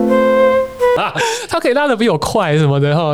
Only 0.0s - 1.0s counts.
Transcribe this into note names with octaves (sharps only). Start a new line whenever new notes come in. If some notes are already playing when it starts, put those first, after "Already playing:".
Already playing: A3 C4 F4 B4
C5
B4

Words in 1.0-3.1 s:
他可以拉的比我快什么的哈。